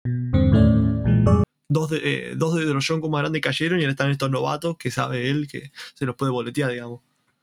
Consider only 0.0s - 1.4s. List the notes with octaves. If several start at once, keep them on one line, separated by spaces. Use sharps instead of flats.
B2
E2 G2 D3 C4
D#2 A2 A3 C#4 D5
B1 A#2 E3 G#3
F2 G#2 G3 G#4 D5 C#6